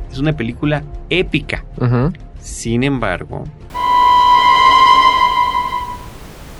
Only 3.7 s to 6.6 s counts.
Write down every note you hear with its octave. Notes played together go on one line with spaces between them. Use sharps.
B5 C6